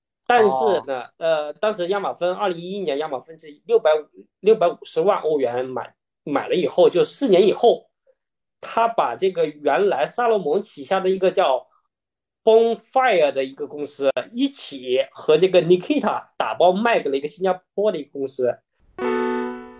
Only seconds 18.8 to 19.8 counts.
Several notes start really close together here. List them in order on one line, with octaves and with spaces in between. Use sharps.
F#4 B3 A4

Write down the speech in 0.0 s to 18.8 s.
但是呢，呃，当时亚马逊二零一一年亚马逊是六百五六百五十万欧元买。买了以后，就四年以后，他把这个原来萨洛蒙旗下的一个叫 Bonfire 的一个公司一起和这个 Nikita 打包卖给了一个新加坡的一个公司。